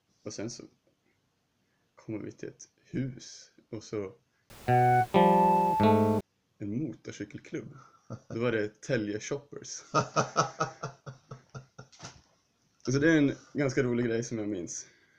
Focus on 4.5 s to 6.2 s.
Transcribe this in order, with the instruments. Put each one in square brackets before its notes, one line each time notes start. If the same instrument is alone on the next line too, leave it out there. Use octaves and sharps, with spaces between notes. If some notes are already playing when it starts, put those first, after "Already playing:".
[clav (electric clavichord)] B2 [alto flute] F#5
[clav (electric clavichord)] F3 G3 [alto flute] A5
[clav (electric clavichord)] G#2 A3